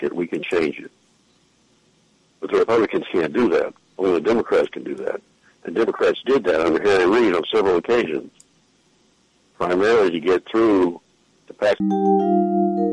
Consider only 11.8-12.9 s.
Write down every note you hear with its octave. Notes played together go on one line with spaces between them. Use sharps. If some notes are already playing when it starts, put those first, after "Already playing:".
Already playing: G3 D#4
G4 G5
G4 G5
G3 D#4 F4 F5
D#4 A#4